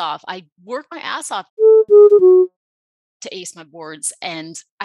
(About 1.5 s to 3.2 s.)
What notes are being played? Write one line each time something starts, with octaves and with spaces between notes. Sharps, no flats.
A4
G#4
G#4
F#4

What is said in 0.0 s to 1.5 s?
off. I worked my ass off